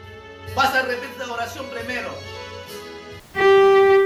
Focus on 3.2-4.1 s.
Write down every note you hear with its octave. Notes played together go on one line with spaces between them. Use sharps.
G4